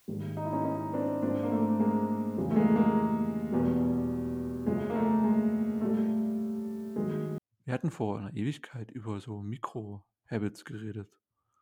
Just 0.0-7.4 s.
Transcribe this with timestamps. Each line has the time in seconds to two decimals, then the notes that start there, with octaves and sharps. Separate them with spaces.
0.08 G#2 D#3 G3
0.37 D#4
0.45 E4
0.53 C#4 D#4
0.65 C#4 D#4
0.93 C4 D4
1.22 G#2 F3 C4 D4
1.43 A#3
1.51 A3
1.80 G#3 A#3
2.37 F2 C#3 E3 G3
2.51 A3
2.56 G#3 A#3
2.76 G#3 A#3
3.52 E2 B2 G3
4.66 F#2 C#3 F3 G#3
4.90 A#3
4.95 A3
5.24 G#3
5.81 A#2 G3 A3
6.96 G2 D#3 F#3 G#3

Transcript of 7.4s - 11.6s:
wir hatten vor einer Ewigkeit über so Mikro-Habits geredet.